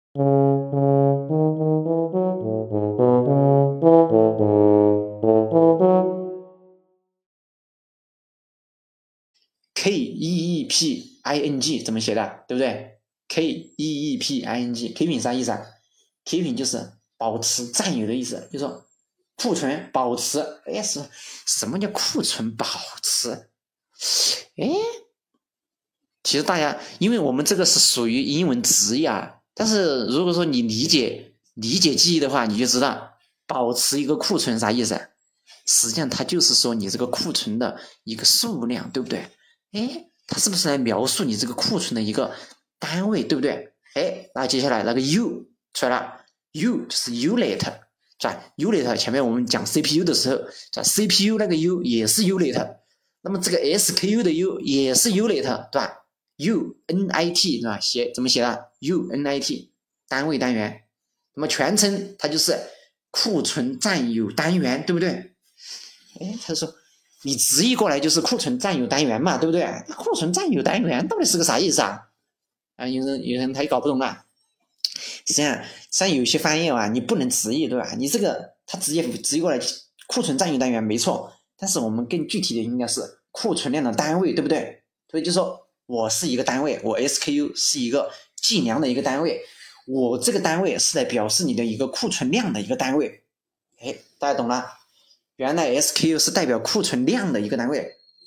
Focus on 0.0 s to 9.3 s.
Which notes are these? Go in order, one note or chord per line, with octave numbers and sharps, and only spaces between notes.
C#3
C#3
D#3
D#3
E3
F#3
A2
G#2
B2
C#3
E3
A2
G#2
A2
E3
F#3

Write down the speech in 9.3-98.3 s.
？K E E P I N G 怎么写的？对不对？K E E P I N G Keeping 啥意思啊？Keeping 就是保持、占有的意思，就说 库存保持。哎，是什么叫库存保持？哎，其实大家，因为我们这个是属于英文直译啊，但是如果说你理解理解记忆的话，你就知道保持一个库存啥意思。实际上，它就是说你这个库存的一个数量，对不对？哎，它是不是来描述你这个库存的一个单位，对不对？哎，那接下来那个 U 出来了，U 就是 unit，是吧？unit 前面我们讲 CPU 的时候，？CPU 那个 U 也是 unit，那么这个 SKU 的 U 也是 unit，对吧？unit 是吧？写怎么写的？unit 单位单元，那么全称它就是库存占有单元，对不对？哎，他说，你直译过来就是库存占有单元嘛，对不对？库存占有单元到底是个啥意思啊？啊，有人有人他也搞不懂啊。实际上，像有些翻译啊，你不能直译，对吧？你这个他直接直译过来，库存占用单元没错，但是我们更具体的应该是库存量的单位，对不对？所以就说我是一个单位，我 SKU 是一个计量的一个单位，我这个单位是在表示你的一个库存量的一个单位。哎，大家懂了？原来 SKU 是代表库存量的一个单位，